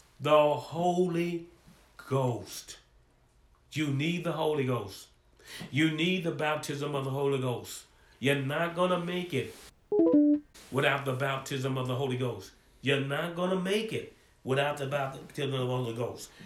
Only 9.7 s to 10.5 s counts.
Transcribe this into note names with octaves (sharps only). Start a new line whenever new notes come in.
G#4
E4
B4
D4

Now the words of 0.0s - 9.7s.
the Holy Ghost. You need the Holy Ghost. You need the baptism of the Holy Ghost. You're not going to make it